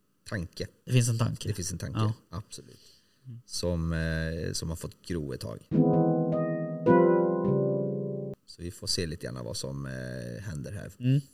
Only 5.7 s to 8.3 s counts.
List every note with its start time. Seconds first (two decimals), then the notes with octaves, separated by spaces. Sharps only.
5.71 D#3 E3 G#3 B3 C4
5.93 E3
6.32 D#5
6.86 F3 G3 C4 F4 B4
7.45 C#3 G3